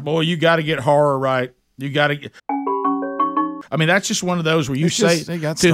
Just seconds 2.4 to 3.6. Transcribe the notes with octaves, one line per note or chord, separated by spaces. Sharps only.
C#4 G#5
G4 B5
C#4 C#6
C#5
D#4 C#6
D#4 C#6